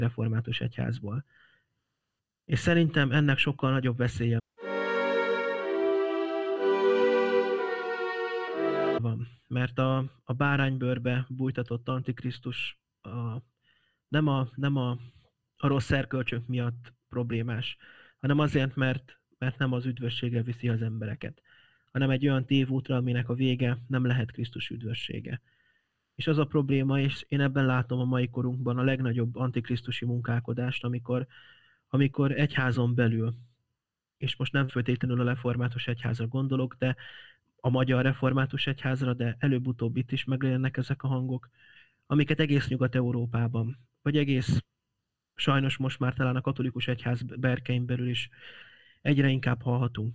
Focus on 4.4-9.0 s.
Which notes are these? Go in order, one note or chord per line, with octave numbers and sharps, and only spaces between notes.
G3 B3 D4 A#4 C#5
E4 G4
G3 A#3 D4 G4 B4
F#4 A#4
D3 G3 B3 E4 G4